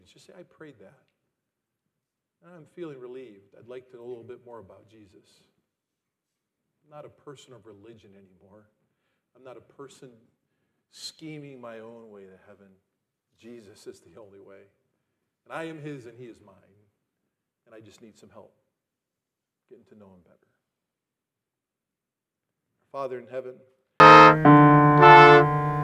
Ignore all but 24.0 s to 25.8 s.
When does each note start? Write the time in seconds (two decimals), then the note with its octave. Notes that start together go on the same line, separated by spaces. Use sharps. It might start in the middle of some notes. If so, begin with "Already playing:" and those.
Already playing: D#3 A#3 D#4 A4 C5 D#5
24.45 D3
25.00 D4 F4 A4